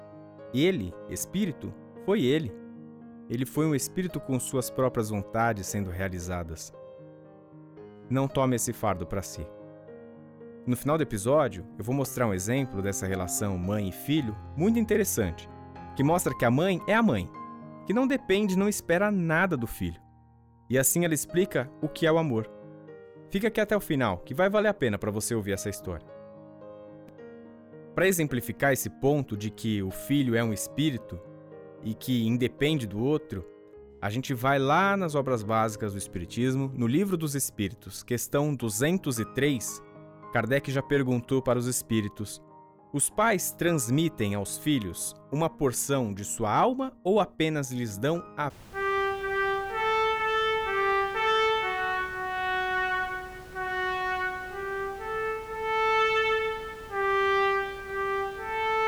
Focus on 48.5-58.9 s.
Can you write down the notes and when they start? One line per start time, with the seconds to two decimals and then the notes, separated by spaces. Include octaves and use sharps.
48.75 G4
49.22 G4
49.72 A4
50.19 A4
50.67 G4
51.15 A4
51.63 F#4
52.12 F#4
53.56 F#4
54.52 G4
54.99 A4
55.48 A4
56.92 G4
57.88 G4
58.37 A4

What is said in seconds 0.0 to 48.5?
Ele, espírito, foi ele. Ele foi um espírito com suas próprias vontades sendo realizadas. Não tome esse fardo para si. No final do episódio, eu vou mostrar um exemplo dessa relação mãe e filho muito interessante, que mostra que a mãe é a mãe, que não depende, não espera nada do filho. E assim ela explica o que é o amor. Fica aqui até o final, que vai valer a pena para você ouvir essa história. Para exemplificar esse ponto de que o filho é um espírito e que independe do outro, a gente vai lá nas obras básicas do Espiritismo, no Livro dos Espíritos, questão 203. Kardec já perguntou para os espíritos: os pais transmitem aos filhos uma porção de sua alma ou apenas lhes dão a